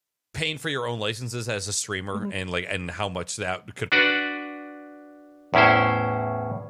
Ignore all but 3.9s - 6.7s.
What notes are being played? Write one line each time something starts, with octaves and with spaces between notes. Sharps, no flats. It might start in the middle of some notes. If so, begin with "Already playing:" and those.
D4 F#4 B4 D5
E2 A2 C#4 E4 C5